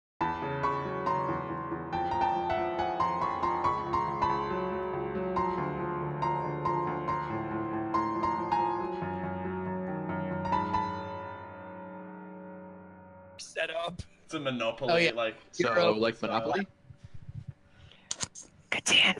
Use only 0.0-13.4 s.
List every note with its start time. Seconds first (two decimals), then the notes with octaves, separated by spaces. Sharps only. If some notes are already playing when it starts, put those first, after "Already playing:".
0.21 E2 A5 B5
0.42 C#3
0.63 C#3 B5 C#6
0.85 F#3
1.06 C#3 A#5 C6
1.28 E2
1.49 E2
1.71 E2
1.93 F2 G5 A5
2.11 F3 A#5
2.21 G5 A5
2.36 F3
2.49 E5 F#5
2.57 F3
2.79 F3 F#5 G#5
3.00 F2 A#5 C6
3.21 F2 B5 C#6
3.43 F3 A#5 C6
3.64 C#2 B5 C#6
3.86 C#2
3.93 A#5 C6
4.07 C#2
4.22 A5 B5
4.29 C#2
4.50 F#3
4.72 F#3
4.93 C#2
5.15 F#3
5.36 F3 A#5 C6
5.58 D2
5.79 F3
6.01 D3
6.22 F3 A#5 C6
6.44 D3
6.65 F3 A#5 C6
6.87 D2
7.08 F3 A#5 C6
7.30 A2
7.51 A2
7.73 A2
7.94 A2 A#5 C6
8.15 F3
8.23 A#5 C6
8.37 F3
8.52 G#5 A#5
8.59 F3
8.80 F#3
9.02 F#2
9.23 F#2
9.45 F#3
9.66 F#2
9.88 D#3
10.09 F#2
10.31 F#2
10.45 A#5
10.52 G#2 A5 B5
10.73 A5 B5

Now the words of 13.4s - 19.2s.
setup. It's a monopoly. Oh, yeah. Like So, uh, like Monopoly? Catan